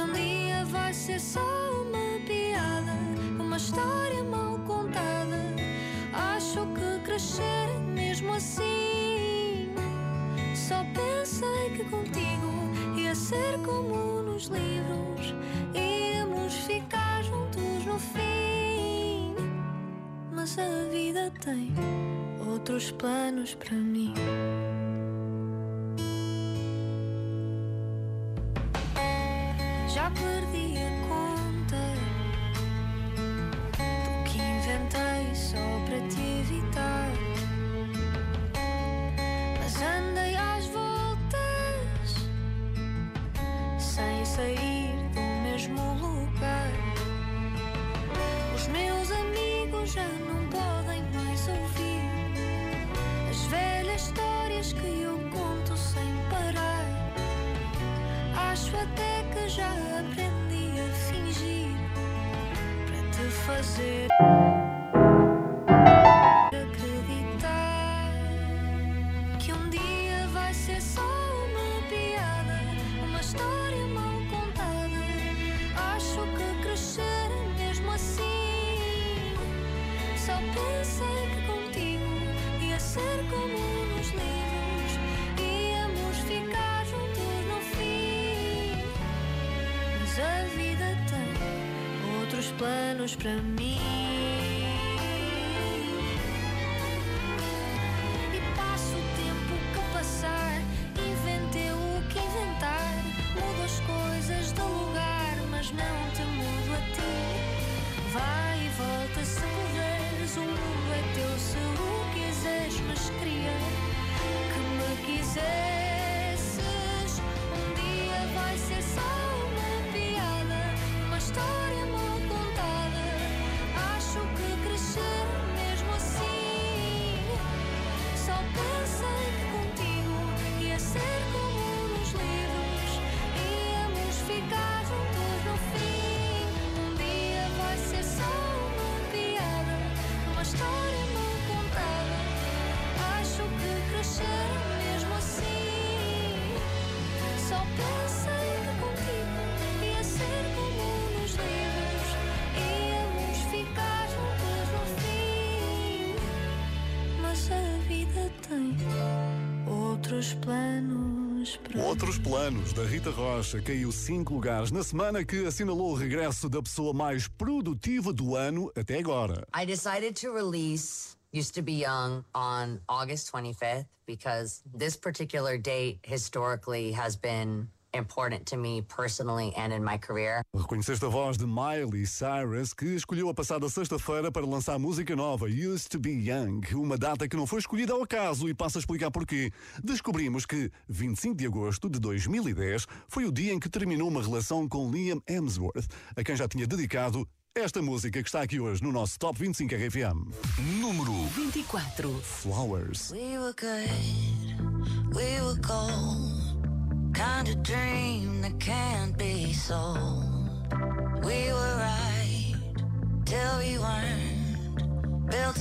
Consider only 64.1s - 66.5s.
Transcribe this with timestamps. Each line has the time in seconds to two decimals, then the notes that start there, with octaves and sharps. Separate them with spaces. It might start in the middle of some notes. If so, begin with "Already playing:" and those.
Already playing: F5 G5
64.19 F#2 D3 F3
64.93 D2 C3 E3 G#3 B3
65.68 A1 G2 D3 F#3 F5 G5
65.86 E5 F#5
66.05 A5 B5
66.23 G#5 A#5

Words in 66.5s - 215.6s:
acreditar que um dia vai ser só uma piada, uma história mal contada. Acho que crescer é mesmo assim. Só pensei que contigo ia ser como nos livros, íamos ficar juntos no fim. Mas a vida tem outros planos para mim. Outros planos da Rita Rocha caiu cinco lugares na semana que assinalou o regresso da pessoa mais produtiva do ano até agora. I decided to release Used to Be Young on August 25th because this particular date historically has been important to me personally and in my career. Reconheceste a voz de Miley Cyrus, que escolheu a passada sexta-feira para lançar música nova, Used to Be Young, uma data que não foi escolhida ao acaso e passo a explicar porquê. Descobrimos que 25 de agosto de 2010 foi o dia em que terminou uma relação com Liam Hemsworth, a quem já tinha dedicado esta música que está aqui hoje no nosso Top 25 RFM. Número 24. Flowers. We were good, we were gold. Kind of dream that can't be sold. We were right till we weren't. Built